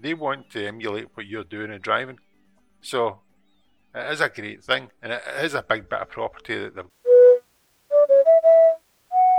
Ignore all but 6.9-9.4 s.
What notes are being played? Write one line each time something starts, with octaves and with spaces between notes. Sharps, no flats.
B4
D5
C#5
E5
E5
F#5